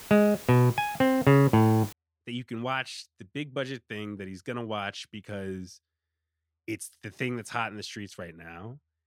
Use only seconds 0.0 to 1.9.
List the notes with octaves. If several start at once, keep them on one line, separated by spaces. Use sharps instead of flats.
G#3
B2
G#5
C4
C#3
A2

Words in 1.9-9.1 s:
that you can watch the big budget thing that he's gonna watch because it's the thing that's hot in the streets right now